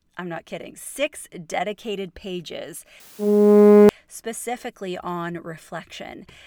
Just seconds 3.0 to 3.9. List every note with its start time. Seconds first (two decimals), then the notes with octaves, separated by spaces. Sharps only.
3.20 G#3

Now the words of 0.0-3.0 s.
I'm not kidding, six dedicated pages